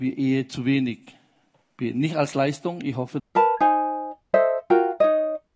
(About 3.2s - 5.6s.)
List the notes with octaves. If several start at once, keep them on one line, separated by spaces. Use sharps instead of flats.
A#4 B4 A5
D#4 C5 G#5
A4 C5 D#5 E5
F4 F#4 A#4 G5
D#4 C#5 D#5